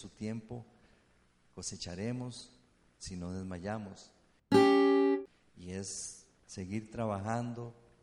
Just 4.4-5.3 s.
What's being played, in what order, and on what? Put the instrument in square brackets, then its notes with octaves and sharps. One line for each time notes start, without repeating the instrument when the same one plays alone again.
[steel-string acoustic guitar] C#4 G4